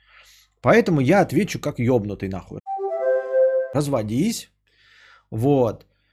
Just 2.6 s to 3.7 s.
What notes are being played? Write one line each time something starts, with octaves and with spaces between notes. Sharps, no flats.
G5
G4
E5
C5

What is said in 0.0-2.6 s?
Поэтому я отвечу как ёбнутый нахуй.